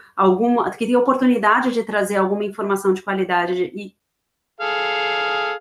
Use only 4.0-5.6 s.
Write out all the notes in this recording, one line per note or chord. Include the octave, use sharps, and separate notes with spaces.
G#4 A4 F5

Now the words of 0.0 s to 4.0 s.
alguma, que têm oportunidade de trazer alguma informação de qualidade e,